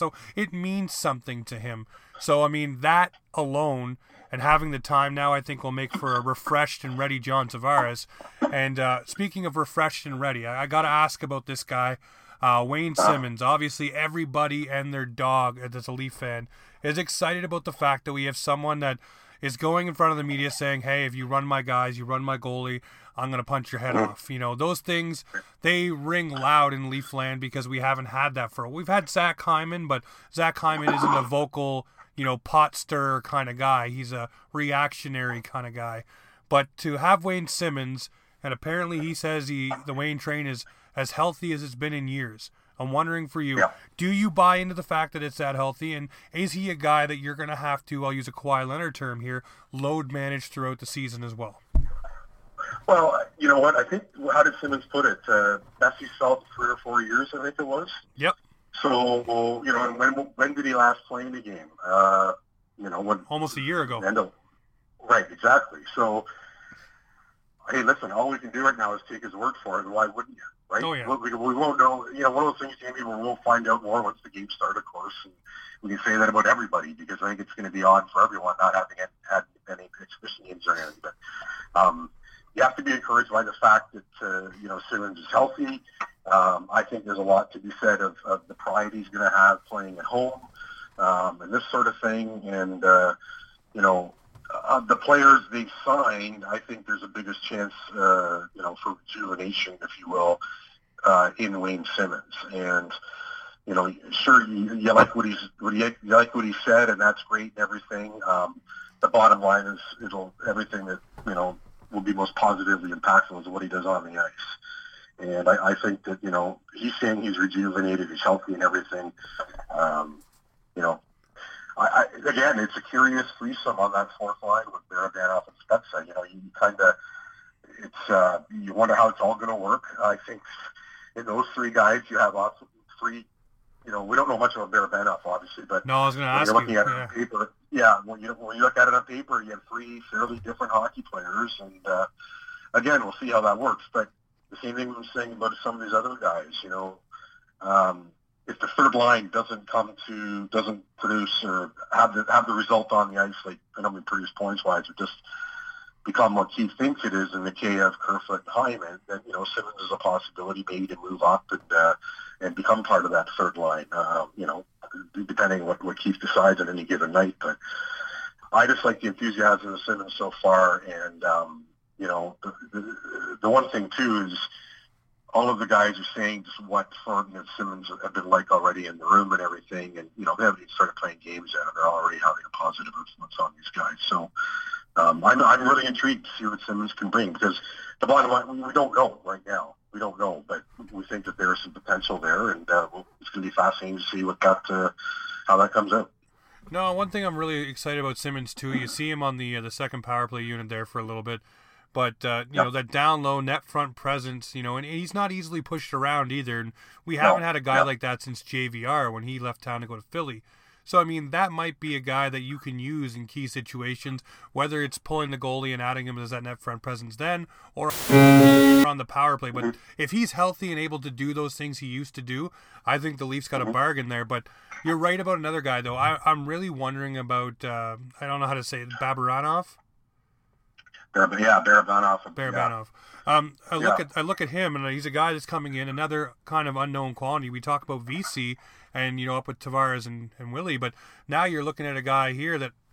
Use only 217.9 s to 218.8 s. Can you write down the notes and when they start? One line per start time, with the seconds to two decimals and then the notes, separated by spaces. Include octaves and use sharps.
218.10 C#3
218.43 C#4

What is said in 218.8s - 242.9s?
on the power play. But mm-hmm. if he's healthy and able to do those things he used to do, I think the Leafs got mm-hmm. a bargain there. But you're right about another guy, though. I, am really wondering about, uh, I don't know how to say it, Babaranov? Yeah, Barabanov. Barabanov. Yeah. Um, I look yeah. at I look at him, and he's a guy that's coming in, another kind of unknown quantity. We talk about Vesey, and you know up with Tavares and, and Willie, but now you're looking at a guy here that